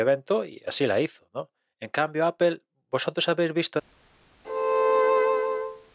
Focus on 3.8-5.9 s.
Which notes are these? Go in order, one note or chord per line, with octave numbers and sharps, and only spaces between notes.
A4 C5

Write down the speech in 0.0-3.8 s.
evento y así la hizo. ¿no? En cambio, Apple ¿Vosotros habéis visto